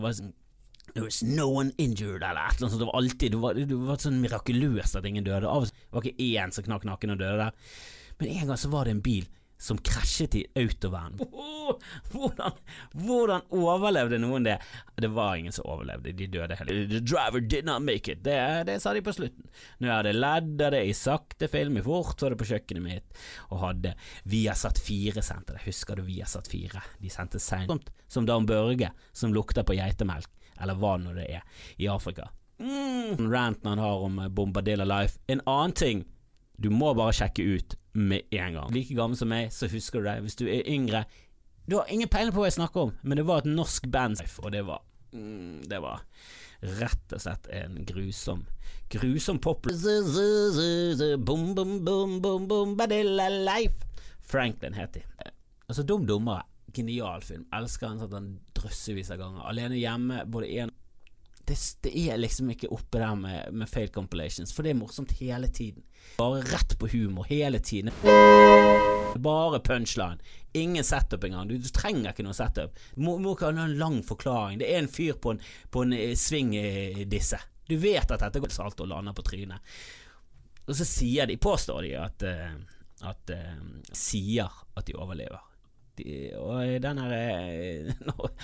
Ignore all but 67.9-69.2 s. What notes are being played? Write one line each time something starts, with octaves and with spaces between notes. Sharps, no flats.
G#3 D#4 C5 B5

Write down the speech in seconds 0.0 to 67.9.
Det var sånn There was no one injured, eller et eller annet sånt. Det var alltid Det var, var sånn mirakuløst at ingen døde. Av og til var ikke én som knakk nakken og døde der. Men en gang så var det en bil som krasjet i autovern. Hvordan, hvordan overlevde noen det? Det var ingen som overlevde, de døde heller. The driver did not make it. Det, det sa de på slutten. Nå er det av det i sakte film, i fort var det på kjøkkenet mitt, og hadde Viasat 4 sendte det. Husker du Viasat 4? De sendte seint. Som Dan Børge, som lukter på geitemelk, eller hva nå det er, i Afrika. Mm. Ranten han har om Bombadilla Life. En annen ting du må bare sjekke ut med en gang. Like gammel som meg, så husker du det. Hvis du er yngre Du har ingen peiling på hva jeg snakker om, men det var et norsk band, og det var mm, Det var rett og slett en grusom Grusom pop... Franklin het de. Altså, Dum dummere. Genial film. Elsker den sånn drøssevis av ganger. Alene hjemme, både én det, det er liksom ikke oppe der med, med fail compilations, for det er morsomt hele tiden. Bare rett på humor hele tiden.